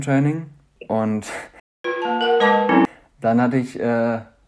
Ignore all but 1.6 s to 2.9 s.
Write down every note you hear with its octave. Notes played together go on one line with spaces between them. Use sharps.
F4 B4
A#3 A5
A#4 F#5
G#3 B4 D#5 A5 D6
F#3 C4 C#4 D#4 E4 A4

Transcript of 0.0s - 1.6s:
Training und